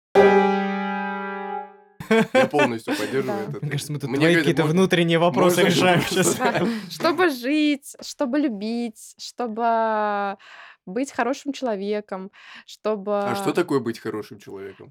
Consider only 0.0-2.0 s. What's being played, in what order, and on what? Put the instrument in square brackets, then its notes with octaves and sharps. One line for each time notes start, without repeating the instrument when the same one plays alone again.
[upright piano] G3 G4 G#4